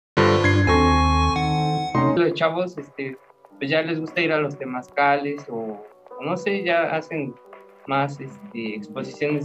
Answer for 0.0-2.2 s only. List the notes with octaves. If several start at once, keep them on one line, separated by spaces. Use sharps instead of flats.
G2 D3 F4 C5
G2 D4 G#6 C7
D#2 C4 A4 G#5 C#6 A#6
D#3 F#5
C3 A3 C#4 D#4 C6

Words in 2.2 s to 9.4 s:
los chavos, este, pues ya les gusta ir a los temazcales o, no sé, ya hacen más este, exposiciones